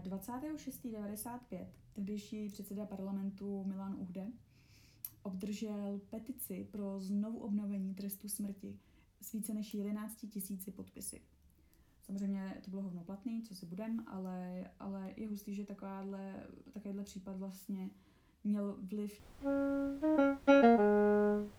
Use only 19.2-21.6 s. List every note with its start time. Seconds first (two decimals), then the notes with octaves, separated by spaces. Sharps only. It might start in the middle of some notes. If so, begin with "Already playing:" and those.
19.44 C#4
20.02 D#4
20.18 C#4
20.48 C#4
20.62 A#3
20.77 G#3